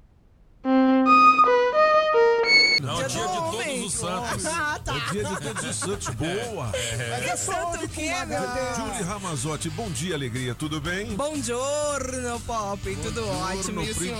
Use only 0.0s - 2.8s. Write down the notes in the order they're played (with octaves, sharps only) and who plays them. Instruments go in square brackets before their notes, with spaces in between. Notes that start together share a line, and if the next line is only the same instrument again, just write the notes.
[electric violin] C4
D#6
B4
D#5
A#4
C#7